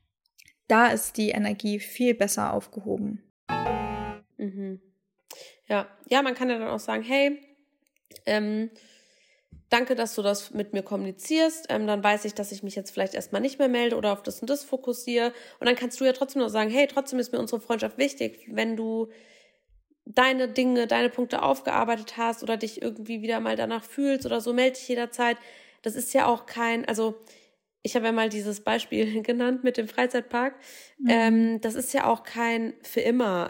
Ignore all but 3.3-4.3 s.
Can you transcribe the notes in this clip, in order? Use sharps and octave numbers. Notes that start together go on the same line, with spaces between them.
A#2 E3 B3 F#4 A4 D5 G#5 A5
B1 F3 G#3 A3 A#4 B4 F#5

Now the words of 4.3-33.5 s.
Mhm. Ja, ja, man kann ja dann auch sagen, hey, ähm, danke, dass du das mit mir kommunizierst. Ähm, dann weiß ich, dass ich mich jetzt vielleicht erstmal nicht mehr melde oder auf das und das fokussiere. Und dann kannst du ja trotzdem noch sagen, hey, trotzdem ist mir unsere Freundschaft wichtig, wenn du deine Dinge, deine Punkte aufgearbeitet hast oder dich irgendwie wieder mal danach fühlst oder so, melde dich jederzeit. Das ist ja auch kein, also ich habe ja mal dieses Beispiel genannt mit dem Freizeitpark. Mhm. Ähm, das ist ja auch kein für immer.